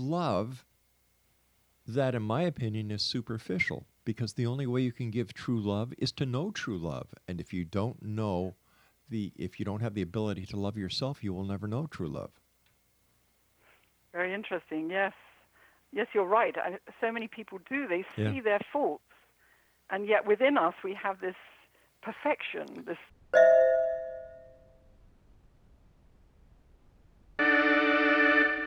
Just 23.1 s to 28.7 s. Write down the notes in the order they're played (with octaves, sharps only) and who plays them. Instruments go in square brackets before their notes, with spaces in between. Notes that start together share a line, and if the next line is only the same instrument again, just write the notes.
[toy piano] C5 D#5 E5
[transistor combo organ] D4 D#4 A4 D5 F#5